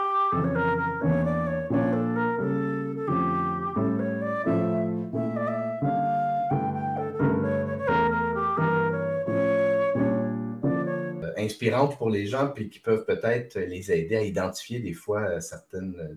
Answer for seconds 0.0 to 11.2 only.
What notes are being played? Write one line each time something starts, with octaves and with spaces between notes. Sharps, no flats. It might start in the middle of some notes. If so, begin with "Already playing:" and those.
Already playing: G4
F2 C#3 E3 A4
C#5
A#4
A#4
E2 E3 A#3 D4 C#5
D5
C#5
A#2 F3 A#3 D4 C#5
A4
A#4
C#3 G3 A#3 A4
A4
F2 D3 F3 A3 C#4 G4
A2 G3 C#4 E4 A4
C#5
D5
A2 F3 A3 E4 E5
A#2 A3 E4 E5
D5
E5
D3 G3 A#3 D4 F5
G2 D3 A3 E4 G5
G5
A4
A4
G2 D3 A3 A#4
C#5
C#5
C#5
E2 E3 A3 E4 A#4
A#4
G4
G2 E3 A#3 A#4
C#5
A2 F3 C#4 E4 C#5
A#2 G3 D4 C#5
D3 F3 A#3 D4 D5
C#5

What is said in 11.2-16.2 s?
inspirantes pour les gens, puis qui peuvent peut-être les aider à identifier des fois certaines